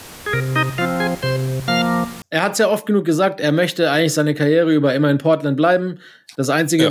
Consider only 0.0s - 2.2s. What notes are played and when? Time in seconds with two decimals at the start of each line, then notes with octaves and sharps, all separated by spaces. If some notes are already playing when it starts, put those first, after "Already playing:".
0.26 G#4
0.33 C3 A#4
0.56 D#4 D#5
0.78 F3 C4 F4 F5
1.00 G#4 G#5
1.22 C3 C5 C6
1.68 F3 A#3 F5 F6